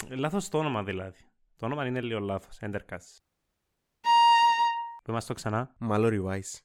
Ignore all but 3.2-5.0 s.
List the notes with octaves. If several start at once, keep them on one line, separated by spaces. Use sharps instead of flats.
A#5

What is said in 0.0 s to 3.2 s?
Λάθος το όνομα δηλαδή. Το όνομα είναι λίγο λάθος. Endercast.